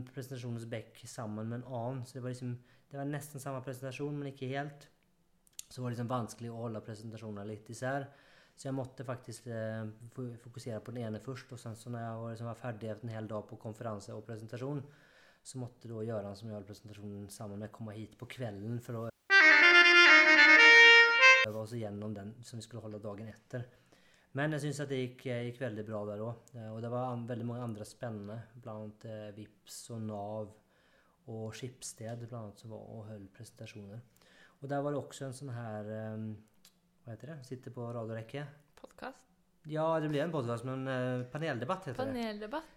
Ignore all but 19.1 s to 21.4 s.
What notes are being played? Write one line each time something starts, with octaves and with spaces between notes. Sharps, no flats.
G4
D#4
D4
F4
F4
F4
F4
D4
D#4
D#4
D4
D#4
A#4
C5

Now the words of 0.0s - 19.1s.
presentasjon hos Beck sammen med en annen. Så det var, liksom, det var nesten samme presentasjon, men ikke helt. Så var det liksom vanskelig å holde presentasjonene litt især. Så jeg måtte faktisk eh, fokusere på den ene først. Og sen så når jeg var, liksom, var ferdig etter en hel dag på konferanse og presentasjon, så måtte da Göran som gjorde presentasjonen sammen med komme hit på kvelden for å